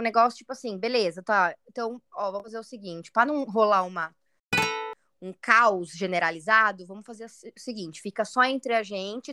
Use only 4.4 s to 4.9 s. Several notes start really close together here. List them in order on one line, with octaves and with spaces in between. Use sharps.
B4 A4 A#5